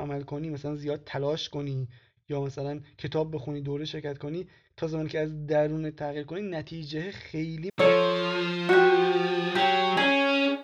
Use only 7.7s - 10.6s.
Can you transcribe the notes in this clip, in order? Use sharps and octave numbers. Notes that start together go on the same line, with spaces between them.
F3 A4 C#5
F#4 G4
F#3 G4
C#4 G#4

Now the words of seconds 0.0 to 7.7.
عمل کنی مثلا زیاد تلاش کنی یا مثلا کتاب بخونی دوره شرکت کنی تا زمانی که از درون تغییر کنی نتیجه خیلی